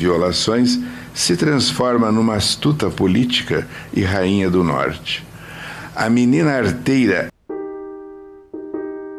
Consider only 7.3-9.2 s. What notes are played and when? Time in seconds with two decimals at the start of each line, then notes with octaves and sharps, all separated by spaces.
7.49 D#4 G4
8.53 D#4 G4
8.74 D#4 G4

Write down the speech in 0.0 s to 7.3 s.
violações, se transforma numa astuta política e rainha do norte. A menina arteira